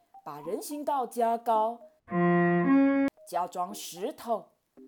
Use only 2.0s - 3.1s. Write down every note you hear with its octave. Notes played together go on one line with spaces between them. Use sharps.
F3
C#4